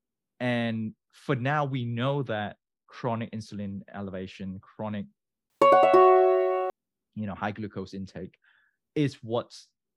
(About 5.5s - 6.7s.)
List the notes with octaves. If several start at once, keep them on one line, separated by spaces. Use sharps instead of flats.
C#5
F#5
E5
F#4